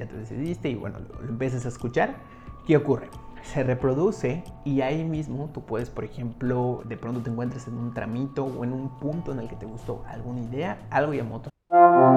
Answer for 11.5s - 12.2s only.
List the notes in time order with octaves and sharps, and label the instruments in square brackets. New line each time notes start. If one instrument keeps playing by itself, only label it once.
[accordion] F3 F4
C3 C4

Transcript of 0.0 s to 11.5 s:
ya te decidiste y bueno, lo, lo a escuchar. ¿Qué ocurre? Se reproduce y ahí mismo tú puedes, por ejemplo, de pronto te encuentres en un tramito o en un punto en el que te gustó alguna idea, algo llamó tu